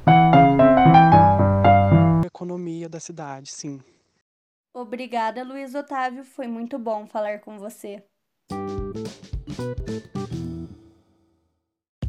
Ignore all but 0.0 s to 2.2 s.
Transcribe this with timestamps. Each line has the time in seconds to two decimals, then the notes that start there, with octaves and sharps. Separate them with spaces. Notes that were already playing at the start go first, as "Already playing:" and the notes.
0.07 E3 F#5
0.33 C#3 F5
0.59 C4 E5
0.77 F#5
0.85 E3
0.94 G5
1.12 G2 G#5
1.39 G2
1.64 G2 F5
1.91 E3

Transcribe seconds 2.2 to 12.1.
a economia da cidade, sim. Obrigada, Luiz Otávio. Foi muito bom falar com você.